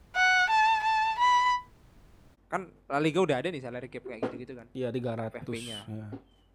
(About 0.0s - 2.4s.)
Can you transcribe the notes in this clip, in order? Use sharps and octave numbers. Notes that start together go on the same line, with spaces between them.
F#5
A5
A5
B5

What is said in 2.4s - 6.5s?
Kan La Liga udah ada nih salary cap kayak gitu-gitu kan. Iya 300. FFP-nya. Ya.